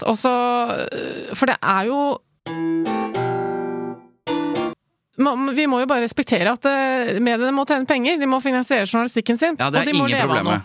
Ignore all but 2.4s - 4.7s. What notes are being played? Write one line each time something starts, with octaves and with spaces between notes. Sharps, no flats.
E3
A3 A#3 C4 G4
B2 F3 G3 G4
E3 D4 B4 A#5
D#3 A#3 F4